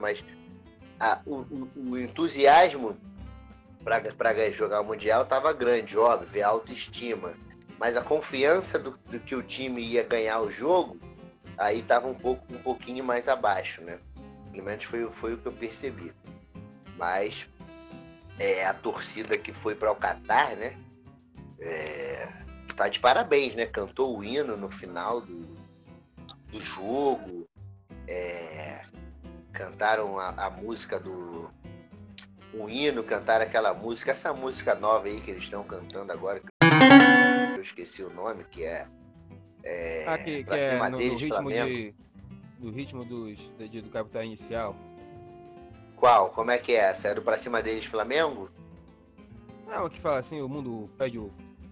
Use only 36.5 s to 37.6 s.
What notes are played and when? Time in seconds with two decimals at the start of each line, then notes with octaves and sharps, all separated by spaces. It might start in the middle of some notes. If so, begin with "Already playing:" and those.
36.62 E3
36.71 D#3
36.81 C4
36.90 C#4
37.00 B3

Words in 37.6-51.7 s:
eu esqueci o nome, que é. é ah, que, que é no, deles, ritmo de, do ritmo dos, de, do capital inicial. Qual? Como é que é essa? É do Pra Cima deles Flamengo? Não, que fala assim, o mundo pede o